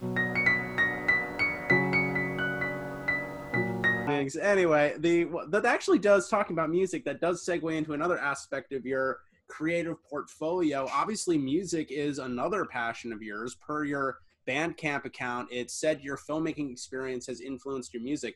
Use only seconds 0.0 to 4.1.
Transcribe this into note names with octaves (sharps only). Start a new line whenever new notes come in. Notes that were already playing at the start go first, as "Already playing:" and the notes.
Already playing: B2 F#3
A#6
C#7
B6
A#6
B6
C#7
C#3 F#3 B6
C#7
B6
F#6
B6
B6
A#2 F#3 B6
A#6